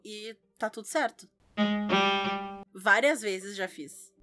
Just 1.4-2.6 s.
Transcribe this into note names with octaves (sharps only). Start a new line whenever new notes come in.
G#3
G3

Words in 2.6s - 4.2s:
Várias vezes já fiz.